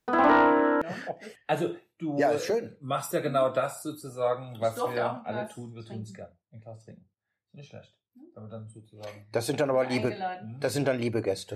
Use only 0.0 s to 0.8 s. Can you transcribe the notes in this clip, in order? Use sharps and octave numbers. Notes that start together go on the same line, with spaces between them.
B3
E4
C4
D4
A#4